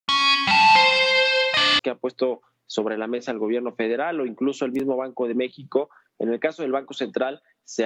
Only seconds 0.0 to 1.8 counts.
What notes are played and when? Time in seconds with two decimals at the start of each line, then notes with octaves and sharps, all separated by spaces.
0.09 C#4
0.47 G3 A5
0.75 C5
1.54 D4 D#5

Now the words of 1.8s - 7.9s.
que ha puesto sobre la mesa el gobierno federal o incluso el mismo Banco de México. En el caso del Banco Central, se